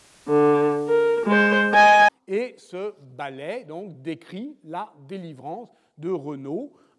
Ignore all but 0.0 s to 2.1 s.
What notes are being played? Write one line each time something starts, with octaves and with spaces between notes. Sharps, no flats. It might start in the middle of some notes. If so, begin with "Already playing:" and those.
D3
A#4
G#3 C5
D#5 G#5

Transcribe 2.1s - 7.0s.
Et ce ballet donc, décrit la délivrance de Renaud,